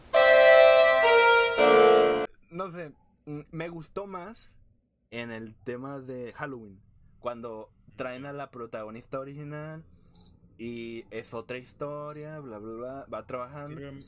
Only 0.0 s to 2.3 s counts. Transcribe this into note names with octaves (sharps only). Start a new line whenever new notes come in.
C4 C5 D5 E5
A#4
D3 F3 A3 A#3 D4